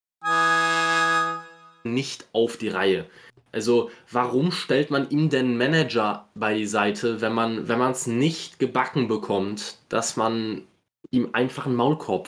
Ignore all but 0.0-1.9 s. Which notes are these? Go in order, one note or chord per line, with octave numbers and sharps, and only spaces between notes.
E3 G#5 D#6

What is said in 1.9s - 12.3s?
nicht auf die Reihe. Also, warum stellt man ihm denn Manager beiseite, wenn man wenn es nicht gebacken bekommt, dass man ihm einfach einen Maulkorb